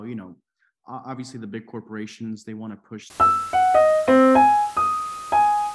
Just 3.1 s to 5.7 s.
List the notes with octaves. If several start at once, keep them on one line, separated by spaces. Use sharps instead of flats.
E6
F#5
D#5
C4
G#5
D#6
G#5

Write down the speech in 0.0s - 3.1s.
you know obviously the big corporations they want to push